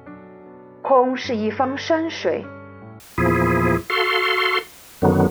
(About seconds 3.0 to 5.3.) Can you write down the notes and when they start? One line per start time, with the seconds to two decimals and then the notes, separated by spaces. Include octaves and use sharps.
3.18 E2 A#2 F3 E4 G#4
3.90 F#4 A4 F5 C6
5.02 F#2 D3 D#3 F#3 B3